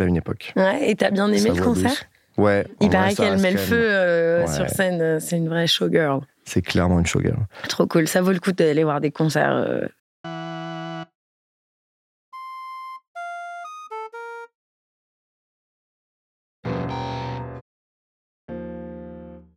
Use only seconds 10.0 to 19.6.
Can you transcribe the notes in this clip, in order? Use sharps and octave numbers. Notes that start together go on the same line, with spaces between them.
E3 F#5
C6
F5
D#6
A4
A#4
D#1 F#2 B2 D3 F3 B4
B1 G5 A#5
D#2 F3